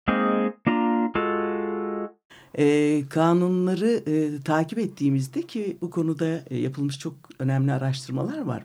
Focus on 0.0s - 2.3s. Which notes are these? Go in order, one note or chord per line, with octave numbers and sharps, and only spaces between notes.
G#3 A#3 C4 D#4 G#4
A#3 D4 F4 A#5
G#3 F4 F#4 A4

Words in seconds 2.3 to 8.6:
e, kanunları e, takip ettiğimizde ki bu konuda e, yapılmış çok önemli araştırmalar var.